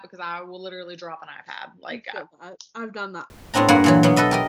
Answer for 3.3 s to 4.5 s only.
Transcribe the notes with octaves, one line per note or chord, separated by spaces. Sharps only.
A2 B3 C4 D4 A#5
G2 A#3 B4 F#5 G#5 B5
A#2 E3 F#3
B2 F#3 B3
A4 B4 D#5 E5
G4 A#4 D#5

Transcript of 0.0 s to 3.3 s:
because I will literally drop an iPad. Like, I've done that. I've done that.